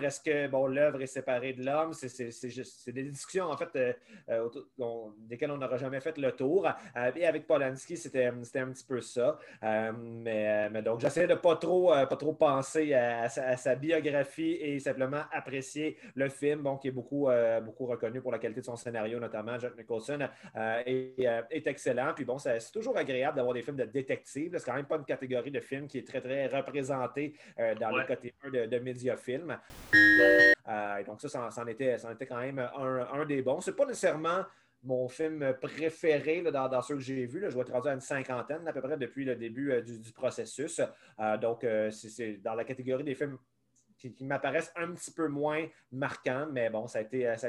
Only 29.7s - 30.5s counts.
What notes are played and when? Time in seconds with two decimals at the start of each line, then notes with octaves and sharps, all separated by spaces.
29.93 D#4 G#6 A#6
30.16 F#4 B4 D5
30.39 A#6